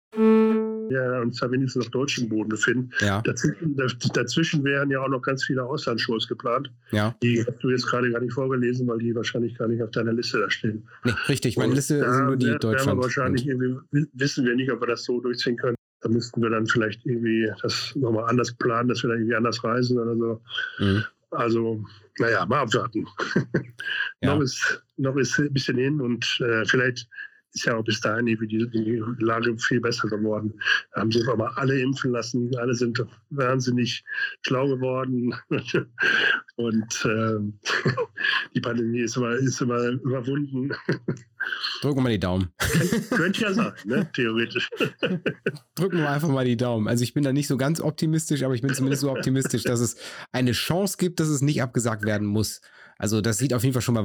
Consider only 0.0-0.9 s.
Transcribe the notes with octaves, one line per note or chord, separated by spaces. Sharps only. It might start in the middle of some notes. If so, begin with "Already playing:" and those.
A3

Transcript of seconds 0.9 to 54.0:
ja uns da wenigstens auf deutschem Boden befinden. Ja. Dazwischen, dazwischen wären ja auch noch ganz viele Auslandsshows geplant. Ja. Die hast du jetzt gerade gar nicht vorgelesen, weil die wahrscheinlich gar nicht auf deiner Liste da stehen. Nee, richtig, meine Liste da sind nur die Deutschland. wahrscheinlich irgendwie, wissen wir nicht, ob wir das so durchziehen können. Da müssten wir dann vielleicht irgendwie das nochmal anders planen, dass wir da irgendwie anders reisen oder so. Mhm. Also, naja, mal abwarten. ja. noch, ist, noch ist ein bisschen hin und äh, vielleicht ist ja auch bis dahin die, die Lage viel besser geworden. Da haben sich aber alle impfen lassen, alle sind wahnsinnig schlau geworden und äh, die Pandemie ist immer, ist immer überwunden. Drücken wir mal die Daumen. Könnte ja sein, ne? theoretisch. Drücken wir einfach mal die Daumen. Also ich bin da nicht so ganz optimistisch, aber ich bin zumindest so optimistisch, dass es eine Chance gibt, dass es nicht abgesagt werden muss. Also das sieht auf jeden Fall schon mal